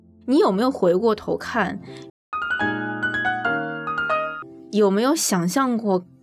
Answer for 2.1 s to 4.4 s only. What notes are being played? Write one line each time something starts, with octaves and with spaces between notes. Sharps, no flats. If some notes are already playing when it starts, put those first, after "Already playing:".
D#6
F6
F#6
A#2 G#3 D#4 G#5 G#6
F#6
G#6
F#5 F#6
D#3 A#3 C#4 F5 F6
D#6
F6
D#5 D#6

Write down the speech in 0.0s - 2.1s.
你有没有回过头看？